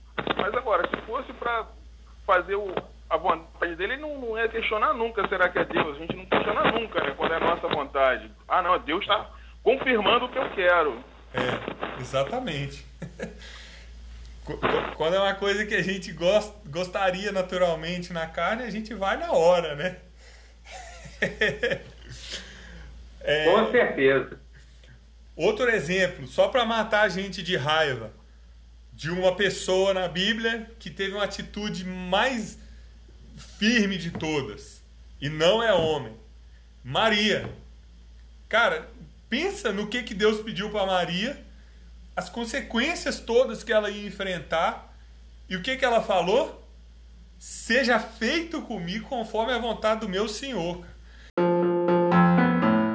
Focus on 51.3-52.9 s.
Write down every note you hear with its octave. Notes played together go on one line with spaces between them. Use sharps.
F3
F3
F3
F2
B3
A2